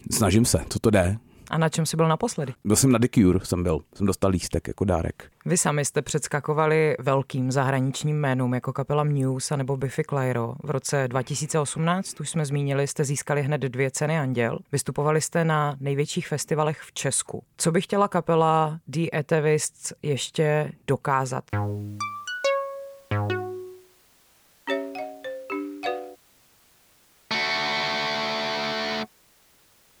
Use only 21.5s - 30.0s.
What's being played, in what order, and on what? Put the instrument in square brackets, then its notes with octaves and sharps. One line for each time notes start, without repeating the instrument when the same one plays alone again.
[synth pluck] G#2
D6
F#6
C#5
G#2
F#4
[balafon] C#4 G4 C#5 E5
D#5 F#5
C5
D4 G4
F#4 B4 D5 F5 F#5
[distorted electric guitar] A3 F#4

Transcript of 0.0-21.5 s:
Snažím se, co to jde. A na čem jsi byl naposledy? Byl jsem na The Cure, jsem byl. Jsem dostal lístek jako dárek. Vy sami jste předskakovali velkým zahraničním jménům jako kapela Muse nebo Biffy Clyro. V roce 2018, už jsme zmínili, jste získali hned dvě ceny Anděl. Vystupovali jste na největších festivalech v Česku. Co by chtěla kapela The Athevists ještě dokázat?